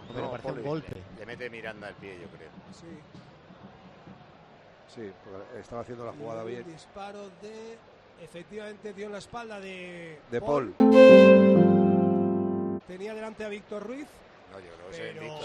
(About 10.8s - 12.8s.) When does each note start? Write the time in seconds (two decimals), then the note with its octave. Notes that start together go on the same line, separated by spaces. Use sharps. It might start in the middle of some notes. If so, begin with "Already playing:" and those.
Already playing: A3 C4
10.94 C5
11.09 G3
11.56 F3